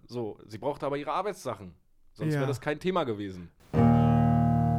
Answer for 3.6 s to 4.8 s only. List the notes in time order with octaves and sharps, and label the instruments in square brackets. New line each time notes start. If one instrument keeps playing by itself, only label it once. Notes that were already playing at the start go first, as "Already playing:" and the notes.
[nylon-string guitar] D#2 A#2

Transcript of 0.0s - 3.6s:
So, sie brauchte aber ihre Arbeitssachen. Sonst Ja. wäre das kein Thema gewesen.